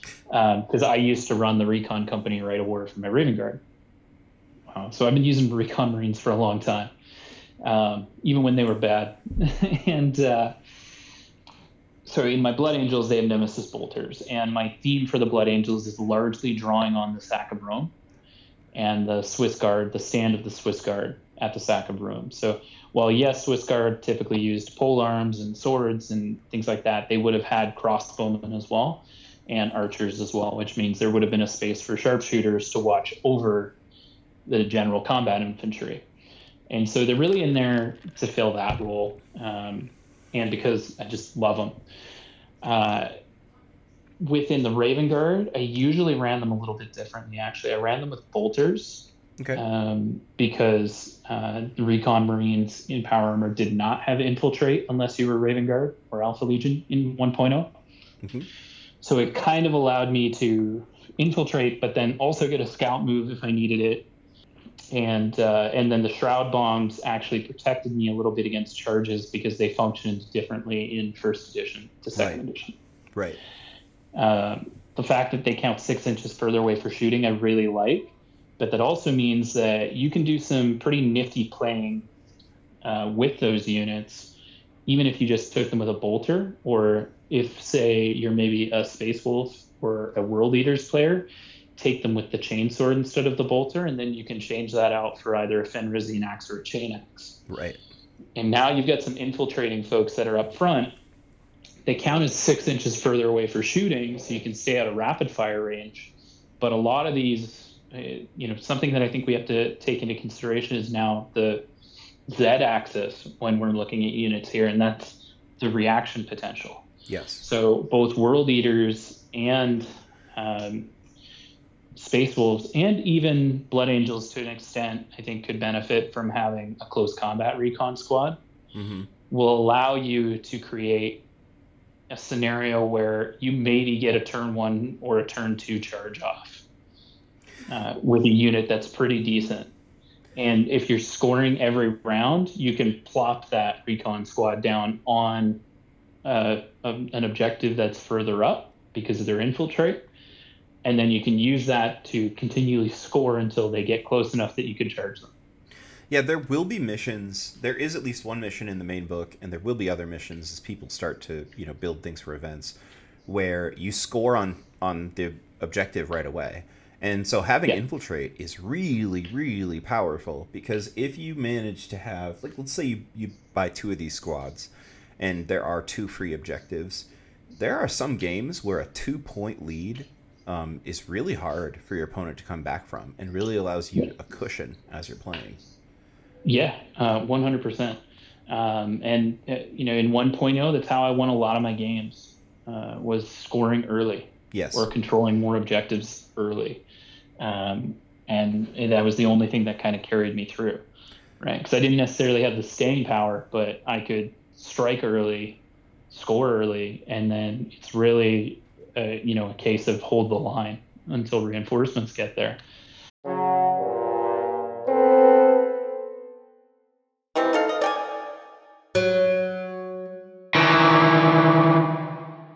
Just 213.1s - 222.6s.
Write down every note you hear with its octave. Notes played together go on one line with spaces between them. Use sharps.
C#3 F#3
G2 A#2
B3 C4 A4 B4
D#3 E3 G3 C4
D#4 A4 F5
D#5
D5 G5 G#5
F#3
D#3 E3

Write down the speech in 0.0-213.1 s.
Because I used to run the recon company right away from my Raven Guard, uh, so I've been using recon Marines for a long time, um, even when they were bad, and. Uh, so in my Blood Angels, they have Nemesis Bolters, and my theme for the Blood Angels is largely drawing on the Sack of Rome and the Swiss Guard, the stand of the Swiss Guard at the Sack of Rome. So while yes, Swiss Guard typically used pole arms and swords and things like that, they would have had crossbowmen as well and archers as well, which means there would have been a space for sharpshooters to watch over the general combat infantry. And so they're really in there to fill that role. Um, and because I just love them. Uh, within the Raven Guard, I usually ran them a little bit differently. Actually, I ran them with bolters Okay. um, because uh, the Recon Marines in Power Armor did not have infiltrate unless you were Raven Guard or Alpha Legion in 1.0. Mhm. So it kind of allowed me to infiltrate, but then also get a scout move if I needed it. And uh, and then the shroud bombs actually protected me a little bit against charges because they functioned differently in first edition to second Right. edition. right. Um, the fact that they count six inches further away for shooting, I really like. But that also means that you can do some pretty nifty playing uh, with those units, even if you just took them with a bolter, or if, say, you're maybe a Space Wolf or a World Eaters player, take them with the chainsword instead of the bolter, and then you can change that out for either a Fenrisian axe or a chain axe. Right. And now you've got some infiltrating folks that are up front. They count as six inches further away for shooting, so you can stay out of rapid fire range. But a lot of these, uh, you know, something that I think we have to take into consideration is now the Z axis when we're looking at units here, and that's the reaction potential. Yes. So both World Eaters and um, Space Wolves and even Blood Angels to an extent, I think could benefit from having a close combat recon squad. Mm-hmm. Will allow you to create a scenario where you maybe get a turn one or a turn two charge off uh, with a unit that's pretty decent. And if you're scoring every round, you can plop that recon squad down on uh, a, an objective that's further up because of their infiltrate. And then you can use that to continually score until they get close enough that you can charge them. Yeah, there will be missions. There is at least one mission in the main book, and there will be other missions as people start to, you know, build things for events, where you score on on the objective right away. And so having Yeah. infiltrate is really, really powerful because if you manage to have, like, let's say you, you buy two of these squads, and there are two free objectives, there are some games where a two point lead um, is really hard for your opponent to come back from, and really allows you a cushion as you're playing. Yeah, uh, 100%. Um, and, uh, you know, in 1.0, that's how I won a lot of my games, uh, was scoring early Yes. or controlling more objectives early. Um, and that was the only thing that kind of carried me through, right? Because I didn't necessarily have the staying power, but I could strike early, score early, and then it's really, uh, you know, a case of hold the line until reinforcements get there.